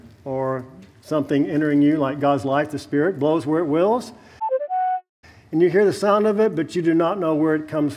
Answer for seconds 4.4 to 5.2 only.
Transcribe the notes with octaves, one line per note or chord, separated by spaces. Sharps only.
A5
C5
D5
F#5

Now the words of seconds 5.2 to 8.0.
And you hear the sound of it, but you do not know where it comes